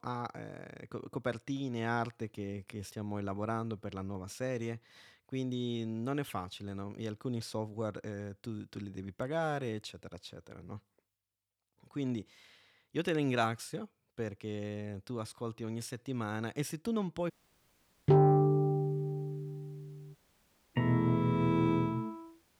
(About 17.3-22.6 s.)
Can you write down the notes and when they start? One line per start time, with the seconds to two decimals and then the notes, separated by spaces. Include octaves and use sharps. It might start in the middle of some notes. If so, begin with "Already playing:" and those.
18.08 D3 G4
20.77 E2 B2 A3 E4 A#5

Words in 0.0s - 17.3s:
ah, eh, co- copertine, arte che, che, stiamo elaborando per la nuova serie. Quindi non è facile, no? E alcuni software eh, tu, tu, li devi pagare, eccetera, eccetera, no? Quindi io ti ringrazio perché tu ascolti ogni settimana e se tu non puoi